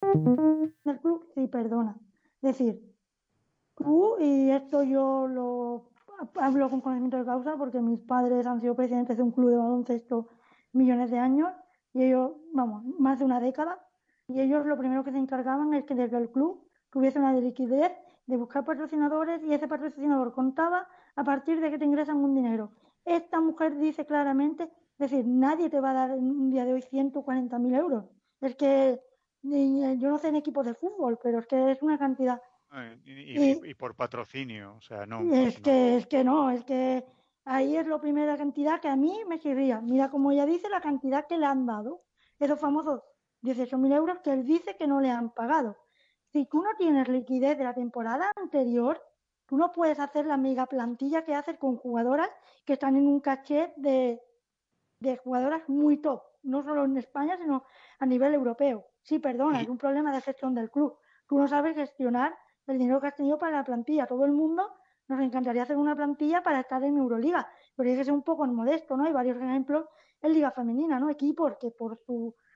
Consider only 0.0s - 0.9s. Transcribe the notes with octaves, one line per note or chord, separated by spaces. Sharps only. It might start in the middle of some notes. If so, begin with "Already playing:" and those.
G4
D#3
B3
D#4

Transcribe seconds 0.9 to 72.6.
del club, sí, perdona. Es decir, tú, y esto yo lo hablo con conocimiento de causa porque mis padres han sido presidentes de un club de baloncesto millones de años y ellos, vamos, más de una década, y ellos lo primero que se encargaban es que desde el club tuviese una liquidez de buscar patrocinadores y ese patrocinador contaba a partir de que te ingresan un dinero. Esta mujer dice claramente Es decir, nadie te va a dar en un día de hoy 140.000 euros. Es que yo no sé en equipos de fútbol, pero es que es una cantidad. Y, por patrocinio, o sea, no. Es que, es que no, es que ahí es la primera cantidad que a mí me querría. Mira, como ella dice, la cantidad que le han dado. Esos famosos 18.000 euros que él dice que no le han pagado. Si tú no tienes liquidez de la temporada anterior, tú no puedes hacer la mega plantilla que haces con jugadoras que están en un caché de, de jugadoras muy top, no solo en España, sino a nivel europeo. Sí, perdona, es un problema de gestión del club. Tú no sabes gestionar el dinero que has tenido para la plantilla. Todo el mundo nos encantaría hacer una plantilla para estar en Euroliga, pero hay que ser un poco modesto, ¿no? Hay varios ejemplos en Liga Femenina, ¿no? Equipos que por su